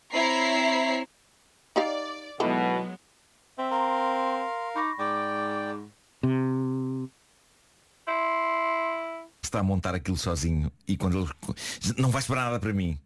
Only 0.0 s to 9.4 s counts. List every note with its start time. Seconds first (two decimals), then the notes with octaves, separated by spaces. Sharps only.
0.14 C4 E4 C#5 A#5 B6 C7
1.76 D#4 G4 D5 F5
2.40 B2 D#3 E3 F#3 G#3 B3 A4
3.58 C4 E5
3.71 A#4 F5 A#5 C6
4.76 D#4 B5 C#6 D6 A#6
4.99 G#2 D5 G5 D6
6.23 C3
8.08 E4 C6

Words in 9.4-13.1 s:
está a montar aquilo sozinho e quando ele não vai esperar nada para mim.